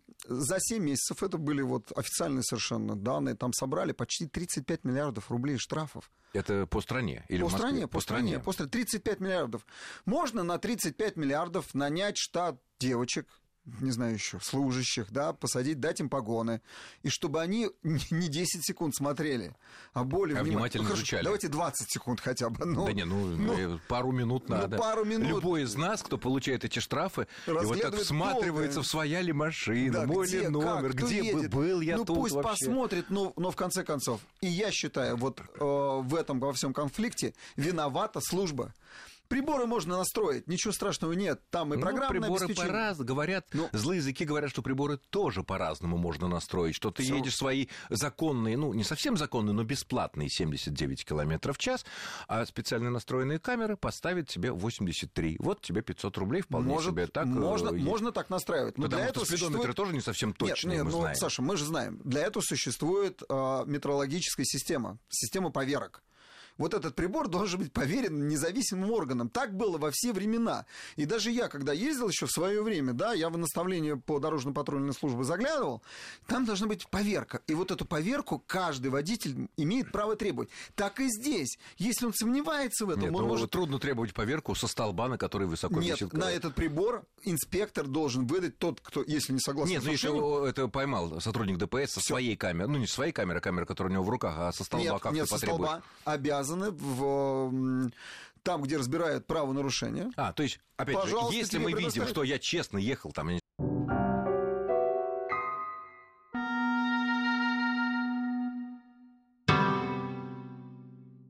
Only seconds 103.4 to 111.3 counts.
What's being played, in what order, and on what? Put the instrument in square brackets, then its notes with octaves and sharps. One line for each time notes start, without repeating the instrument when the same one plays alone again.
[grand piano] F1 B2 D3
C2 F5 G5 F6
F#4 G4 C#5
F#4 G4 B4 E5 F#5
C6 D#6 B6 C7
[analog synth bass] B3 [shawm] A#4
[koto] C3 G3 B3 C4 F#4 A5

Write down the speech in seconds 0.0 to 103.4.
за 7 месяцев это были вот официальные совершенно данные. Там собрали почти 35 миллиардов рублей штрафов. Это по стране? Или по стране, по, по стране. По стране. 35 миллиардов. Можно на 35 миллиардов нанять штат девочек, не знаю еще, служащих, да, посадить, дать им погоны, и чтобы они не 10 секунд смотрели, а более а внимательно ну, изучали. Давайте 20 секунд хотя бы. Ну, да не, ну, ну пару минут ну, надо. Ну, пару минут. Любой из нас, кто получает эти штрафы, и вот так всматривается в своя ли машина, да, мой где, ли номер, как, где едет? был я ну, тут пусть вообще. посмотрит, но, но в конце концов, и я считаю, вот э, в этом во всем конфликте виновата служба. Приборы можно настроить, ничего страшного нет. Там и ну, программное ну, приборы обеспечение. по-разному. Говорят, ну, злые языки говорят, что приборы тоже по-разному можно настроить. Что ты Все. едешь свои законные, ну, не совсем законные, но бесплатные 79 километров в час, а специально настроенные камеры поставят тебе 83. Вот тебе 500 рублей вполне Может, себе так. Можно, э, можно так настраивать. Но Потому для что этого спидометры существует... тоже не совсем точные, нет, нет, мы ну, знаем. Саша, мы же знаем. Для этого существует э, метрологическая система, система поверок вот этот прибор должен быть поверен независимым органам. Так было во все времена. И даже я, когда ездил еще в свое время, да, я в наставление по дорожно-патрульной службе заглядывал, там должна быть поверка. И вот эту поверку каждый водитель имеет право требовать. Так и здесь. Если он сомневается в этом, Нет, он ну, может... трудно требовать поверку со столба, на который высоко Нет, висит. на этот прибор инспектор должен выдать тот, кто, если не согласен Нет, ну если это поймал сотрудник ДПС со Всё. своей камерой, ну не своей камерой, а камера, которая у него в руках, а со столба нет, как-то нет, со столба обязаны в там, где разбирают правонарушение. А, то есть, опять же, если мы видим, что я честно ехал, там, я не